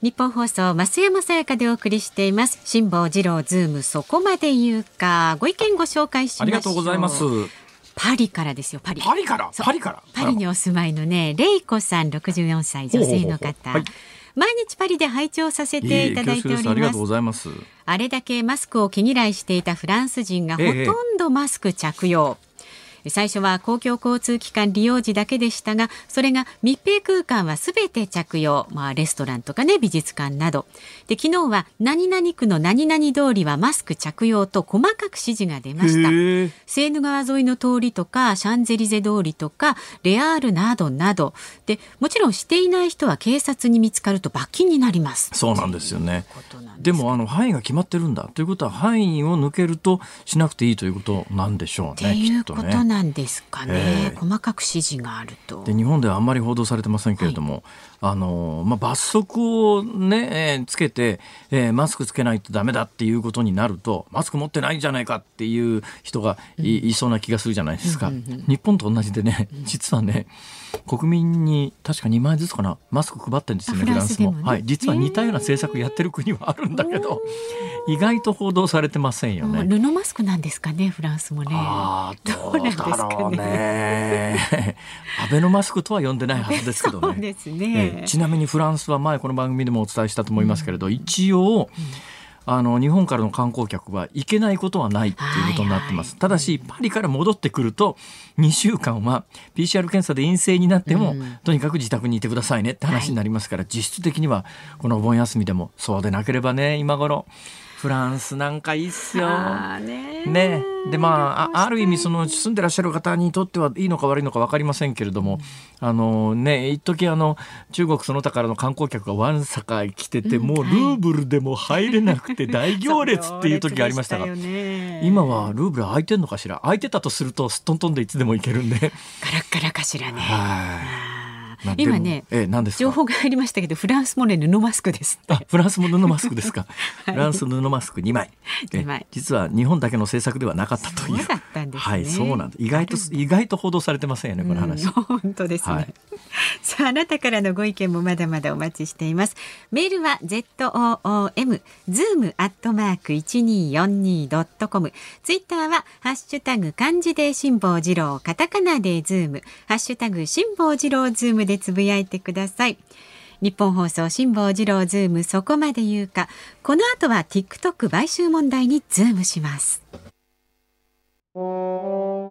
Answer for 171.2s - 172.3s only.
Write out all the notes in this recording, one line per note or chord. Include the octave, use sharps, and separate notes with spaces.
F#3
G3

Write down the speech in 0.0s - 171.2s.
ニッポン放送増山さやかでお送りしています。辛坊治郎ズームそこまで言うか。ご意見ご紹介しありがとうございます。パリからですよパリ。パリから？パリから？パリにお住まいのねレイコさん64歳女性の方。はい。毎日パリで拝聴させていただいております。ありがとうございます。あれだけマスクを毛嫌いしていたフランス人がほとんどマスク着用。ええ最初は公共交通機関利用時だけでしたがそれが密閉空間はすべて着用、まあ、レストランとかね美術館など。で昨日は何々区の何々通りはマスク着用と細かく指示が出ました。セーヌ川沿いの通りとかシャンゼリゼ通りとかレアールなどなど。でもちろんしていない人は警察に見つかると罰金になります。そうなんですよね。でもあの範囲が決まってるんだ。ということは範囲を抜けるとしなくていいということなんでしょうね。っていうことなんですかね、えー、細かく指示があると。で日本ではあんまり報道されてませんけれども、はい、あのまあ、罰則をね、えー、つけて、えー、マスクつけないとダメだっていうことになるとマスク持ってないんじゃないかっていう人がいうん、いそうな気がするじゃないですか。日本と同じでね実はね 国民に確か2枚ずつかなマスク配ってるんですよねフランスも、ね、はい、実は似たような政策やってる国はあるんだけど 意外と報道されてませんよね。布マスクなんですかねフランスもね。あどうなんですかね。アベノマスクとは呼んでないはずですけどね。そうですね、ちなみにフランスは前この番組でもお伝えしたと思いますけれど、うん、一応、うんあの日本からの観光客は行けないことはないっていうことになってます。ただしパリから戻ってくると 2週間は PCR 検査で陰性になっても、とにかく自宅にいてくださいねって話になりますから、実質的には このお盆休みでもそうでなければね今頃フランスなんかいいっすよ。ねね。でまあある意味その住んでらっしゃる方にとってはいいのか悪いのか分かりませんけれども、うん、あのね一時あの中国その他からの観光客がわんさか来てて、うん、もうルーブルでも入れなくて 大行列っていう時がありましたがね、今はルーブル空いてんのかしら？空いてたとするとすっとんとんでいつでも行けるんで。ガラッガラかしらね。はい今ね、ええ、何です情報が入りましたけどフランスもね布マスクですあ フランスも布マスクですか、はい、フランス布マスク2枚。枚。実は日本だけの政策ではなかったという。そうだったんです、ね、はいそうなん意外と意外と報道されてませんよねこの話、本当ですね、はい、さああなたからのご意見もまだまだお待ちしています。メールは z o o m zoom アットマーク一二四二ドットコム。ツイッターはハッシュタグ漢字で辛坊治郎カタカナでズーム。ハッシュタグ辛坊治郎ズームでつぶやいてください。ニッポン放送辛坊治郎ズームそこまで言うか。この後は TikTok 買収問題にズームします。